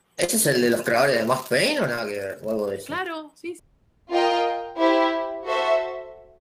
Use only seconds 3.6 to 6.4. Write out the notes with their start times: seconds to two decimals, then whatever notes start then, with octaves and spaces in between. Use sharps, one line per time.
4.10 F4 A#4 D#5 G5
4.77 E4 G4 C5 E5
5.44 F#4 A4 C5 E5